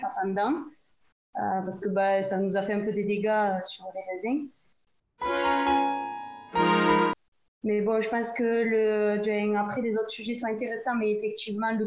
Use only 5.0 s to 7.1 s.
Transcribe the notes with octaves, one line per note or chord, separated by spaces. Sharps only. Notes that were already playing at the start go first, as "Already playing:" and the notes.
C#4 F4 B4 B5
A#5
G#5
F3 G#3 D#4 A#4 A#5
B5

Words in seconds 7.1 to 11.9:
Mais bon, je pense que le, après, les autres sujets sont intéressants, mais effectivement, le